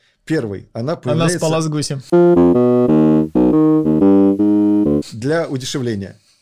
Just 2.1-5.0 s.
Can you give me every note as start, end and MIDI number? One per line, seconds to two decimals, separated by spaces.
2.12 2.34 53
2.36 2.53 41
2.54 2.85 47
2.88 3.20 39
3.35 3.51 35
3.53 3.79 51
3.84 4.00 39
4.01 4.31 43
4.39 4.81 44
4.85 4.98 38